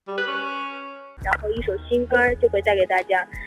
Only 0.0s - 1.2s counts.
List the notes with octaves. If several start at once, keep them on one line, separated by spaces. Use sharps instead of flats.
G3
B4
C#4